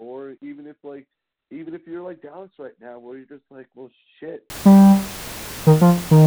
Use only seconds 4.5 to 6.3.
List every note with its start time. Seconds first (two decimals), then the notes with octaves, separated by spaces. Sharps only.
4.65 G3
5.67 D#3
5.81 F3
6.11 D#3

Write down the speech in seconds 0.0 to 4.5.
that, or even if like even if you're like Dallas right now, where you're just like, well, shit,